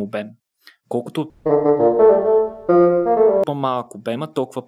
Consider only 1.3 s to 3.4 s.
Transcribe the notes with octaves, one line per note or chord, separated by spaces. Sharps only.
D#3
D3
D3
A#2
A3
G3
A3
F3
A#3
A3
G3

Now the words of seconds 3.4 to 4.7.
по-малък обема, толкова